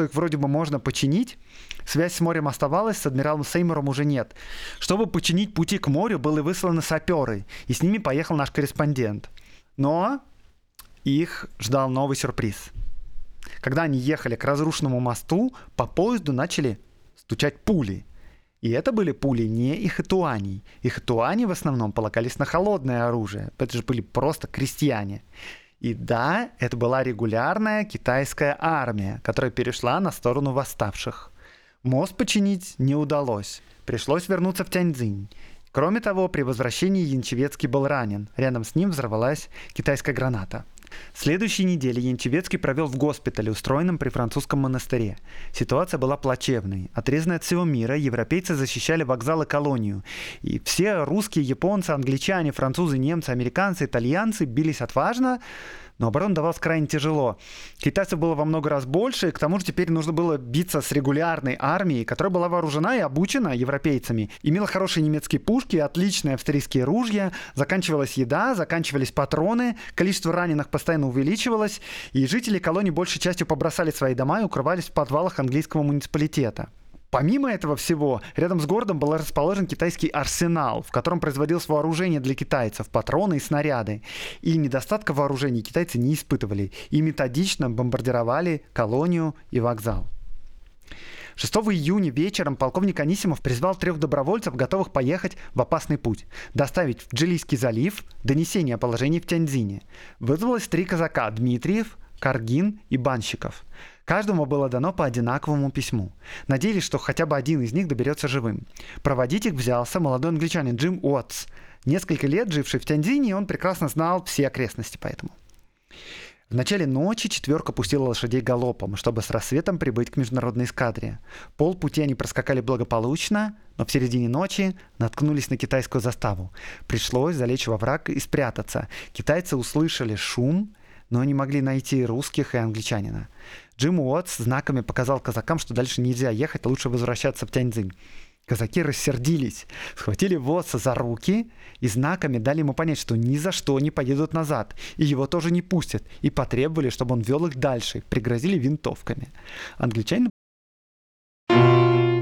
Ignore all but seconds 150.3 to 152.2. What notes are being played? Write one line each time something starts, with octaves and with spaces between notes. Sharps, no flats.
B2 F4